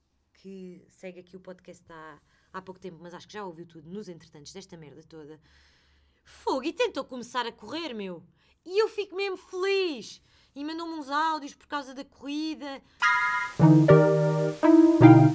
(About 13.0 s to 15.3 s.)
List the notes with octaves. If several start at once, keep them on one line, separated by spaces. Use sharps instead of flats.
B5 D#6 F6 G#6 A#6 C7
D3 E3 D#4
D#3 G4 A#4 D5
D#4 E4
B2 D3 D#4 E4 F5 G5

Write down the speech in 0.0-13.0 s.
que segue aqui o podcast há, há pouco tempo, mas acho que já ouviu tudo nos entretantos desta merda toda. Fogo, e tentou começar a correr, meu. E eu fico mesmo feliz. E mandou-me uns áudios por causa da corrida